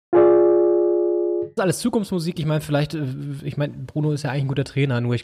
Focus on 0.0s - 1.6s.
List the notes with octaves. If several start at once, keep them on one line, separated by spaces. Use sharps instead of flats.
F4 G#4 D5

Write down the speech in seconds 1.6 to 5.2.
ist alles Zukunftsmusik. Ich meine, vielleicht, äh, ich meine, Bruno ist ja eigentlich ein guter Trainer, nur ich